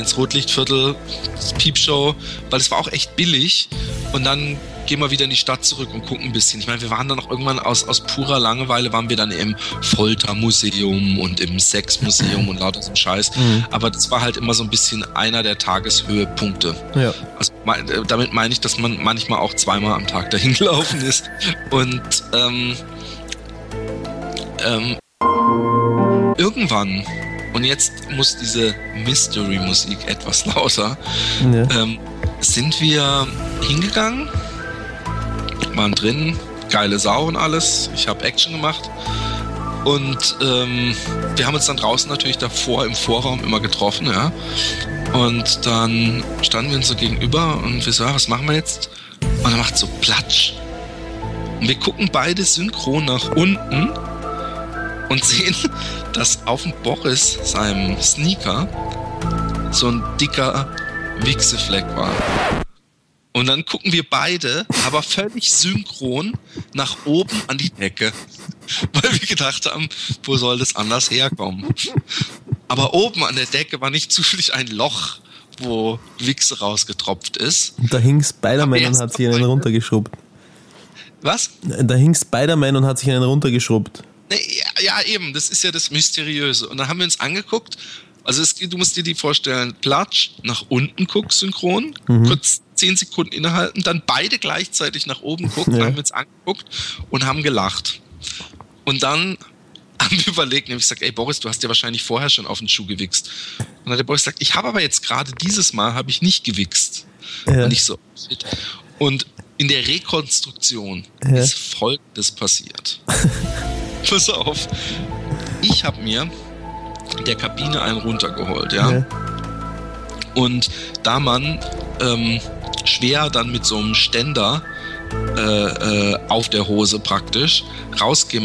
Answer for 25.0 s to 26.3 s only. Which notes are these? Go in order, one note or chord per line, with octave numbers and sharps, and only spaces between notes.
A#3 C6
A#2
A#3
G3